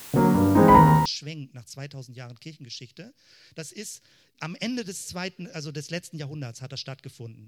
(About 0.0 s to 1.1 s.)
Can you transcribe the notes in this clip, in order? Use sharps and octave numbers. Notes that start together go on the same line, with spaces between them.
D3 F#3 A#3
G2
E3 G#3 C4 D#4
B5
D#2 A#5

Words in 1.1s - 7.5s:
Schwenk nach 2000 Jahren Kirchengeschichte. Das ist am Ende des zweiten, also des letzten Jahrhunderts hat das stattgefunden.